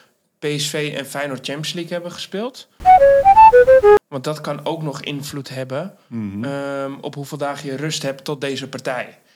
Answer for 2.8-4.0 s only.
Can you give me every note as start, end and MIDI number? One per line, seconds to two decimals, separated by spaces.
2.86 2.99 78
2.99 3.22 73
3.24 3.32 79
3.36 3.48 81
3.53 3.62 71
3.67 3.78 72
3.83 3.94 68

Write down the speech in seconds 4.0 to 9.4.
Want dat kan ook nog invloed hebben ehm, op hoeveel dagen je rust hebt tot deze partij.